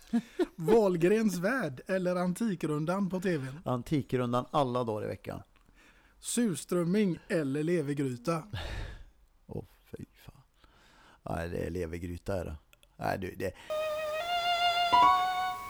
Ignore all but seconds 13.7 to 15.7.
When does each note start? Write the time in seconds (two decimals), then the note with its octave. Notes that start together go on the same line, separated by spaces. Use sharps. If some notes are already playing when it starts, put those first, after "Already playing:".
Already playing: D#5
14.20 F5
14.93 B5
15.02 F#5 C#6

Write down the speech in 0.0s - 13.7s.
Wahlgrens värld eller Antikrundan på tvn? Antikrundan alla dagar i veckan. Surströmming eller levergryta? Åh, fy fan. Nej, det är levergryta är det. Nej, du, det,